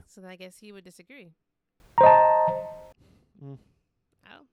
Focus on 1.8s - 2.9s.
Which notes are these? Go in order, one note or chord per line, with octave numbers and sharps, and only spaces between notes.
C5 D#5 A5 A#5